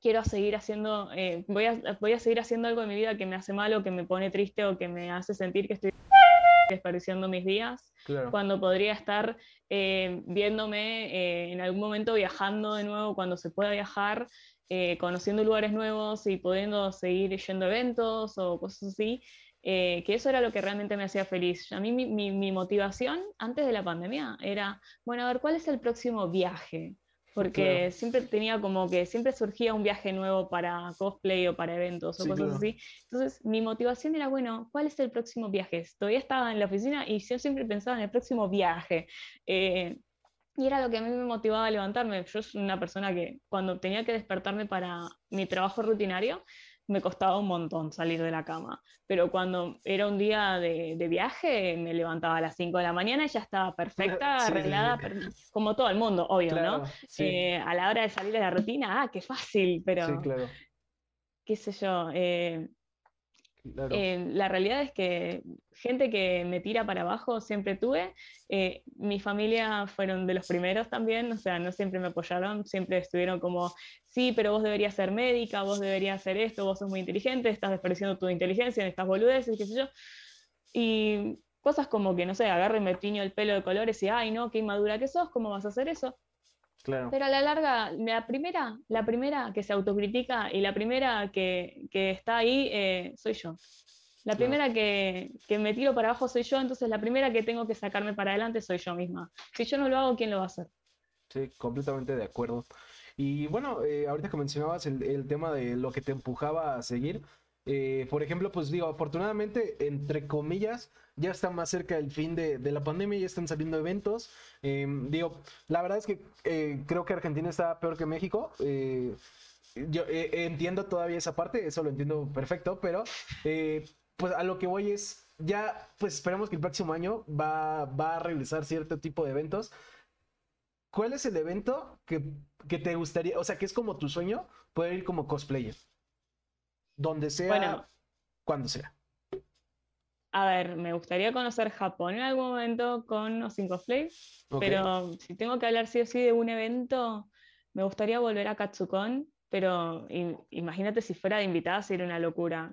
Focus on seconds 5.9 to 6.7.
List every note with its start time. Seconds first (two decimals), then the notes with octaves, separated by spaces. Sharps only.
6.12 G5
6.23 F5
6.42 F5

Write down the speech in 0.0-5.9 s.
quiero seguir haciendo, eh, voy, a, voy a seguir haciendo algo en mi vida que me hace mal o que me pone triste o que me hace sentir que estoy